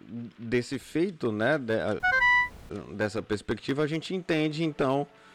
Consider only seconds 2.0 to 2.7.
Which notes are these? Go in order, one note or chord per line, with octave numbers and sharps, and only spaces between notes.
F#5
C5
B5